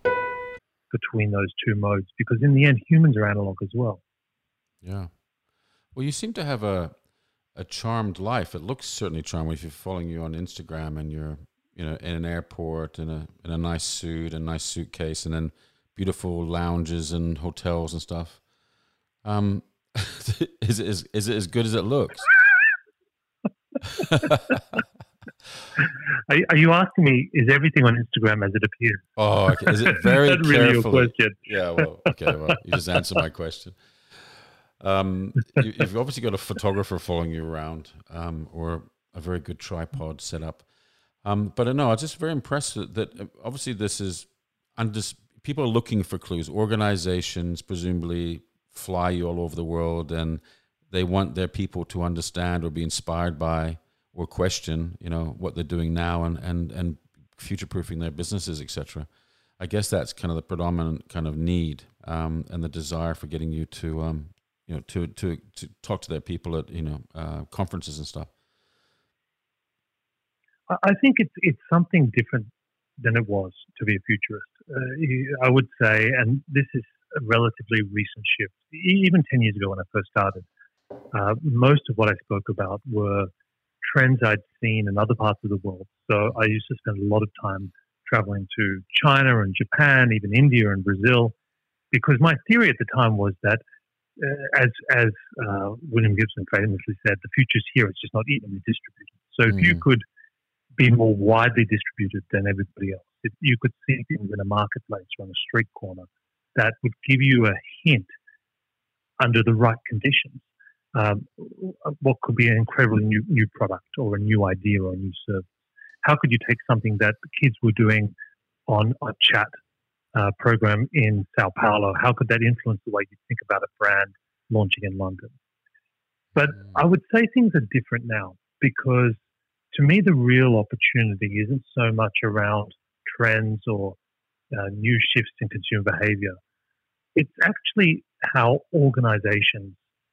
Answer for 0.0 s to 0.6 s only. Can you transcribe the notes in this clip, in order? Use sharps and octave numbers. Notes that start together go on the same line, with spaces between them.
B4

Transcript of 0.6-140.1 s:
between those two modes because in the end, humans are analog as well. Yeah. Well, you seem to have a a charmed life. It looks certainly charming if you're following you on Instagram and you're you know in an airport in a in a nice suit, a nice suitcase, and then beautiful lounges and hotels and stuff. Um, is it is, is it as good as it looks? are, are, you asking me? Is everything on Instagram as it appears? Oh, okay. is it very That's really your question? Yeah. Well, okay. Well, you just answered my question. Um, you, have obviously got a photographer following you around, um, or a very good tripod set up. Um, but I know I'm just very impressed that uh, obviously this is, and just people are looking for clues. Organizations presumably fly you all over the world, and they want their people to understand or be inspired by or question, you know, what they're doing now and and and future proofing their businesses, etc. I guess that's kind of the predominant kind of need um, and the desire for getting you to um, you know, to to to talk to their people at you know uh, conferences and stuff? I think it's it's something different than it was to be a futurist. Uh, I would say, and this is a relatively recent shift. Even ten years ago, when I first started, uh, most of what I spoke about were trends I'd seen in other parts of the world. So I used to spend a lot of time traveling to China and Japan, even India and Brazil, because my theory at the time was that uh, as as uh, William Gibson famously said, the future's here. It's just not evenly distributed. So if you mm. could be more widely distributed than everybody else, if you could see things in a marketplace or on a street corner that would give you a hint under the right conditions. Um, what could be an incredibly new, new product or a new idea or a new service? How could you take something that the kids were doing on a chat uh, program in Sao Paulo, how could that influence the way you think about a brand launching in London? But. I would say things are different now because to me, the real opportunity isn't so much around trends or uh, new shifts in consumer behavior. It's actually how organizations